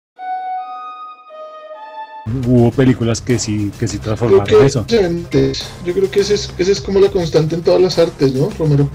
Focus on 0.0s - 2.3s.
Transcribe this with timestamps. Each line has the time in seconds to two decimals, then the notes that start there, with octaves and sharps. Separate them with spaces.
0.18 F#5
0.60 D#6
1.30 D#5
1.76 A5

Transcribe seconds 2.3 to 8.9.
Hubo películas que sí, que sí Creo transformaron que, eso. yo creo que esa es, es como la constante en todas las artes, ¿no, Romero?